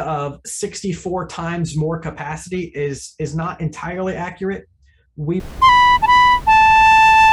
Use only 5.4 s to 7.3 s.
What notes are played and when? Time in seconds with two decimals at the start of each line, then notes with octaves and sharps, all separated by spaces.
5.62 C6
5.69 B5
6.02 A5
6.07 B5
6.47 A5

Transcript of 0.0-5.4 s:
of 64 times more capacity is is not entirely accurate we